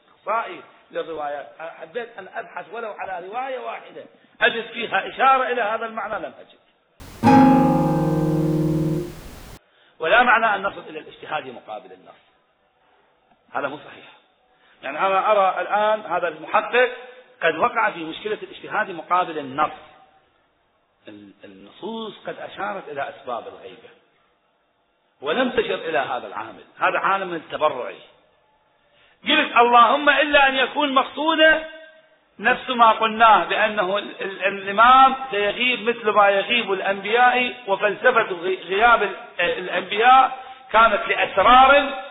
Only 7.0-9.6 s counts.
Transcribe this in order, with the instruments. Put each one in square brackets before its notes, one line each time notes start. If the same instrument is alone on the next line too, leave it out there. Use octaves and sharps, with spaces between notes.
[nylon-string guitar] D#2 D#3 F3 C4 G#5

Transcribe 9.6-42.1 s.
ولا معنى أن نصل إلى الاجتهاد مقابل النص. هذا مو صحيح. يعني أنا أرى الآن هذا المحقق قد وقع في مشكلة الاجتهاد مقابل النص. النصوص قد أشارت إلى أسباب الغيبة ولم تشر إلى هذا العامل. هذا عالم التبرعي. قلت اللهم إلا أن يكون مقصوده نفس ما قلناه بأنه الإمام سيغيب مثل ما يغيب الأنبياء وفلسفة غياب الأنبياء كانت لأسرار